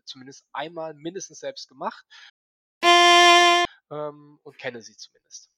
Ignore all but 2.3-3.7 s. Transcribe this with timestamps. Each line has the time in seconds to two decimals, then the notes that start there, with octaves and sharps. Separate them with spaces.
2.84 F4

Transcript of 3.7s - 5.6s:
ähm, und kenne sie zumindest.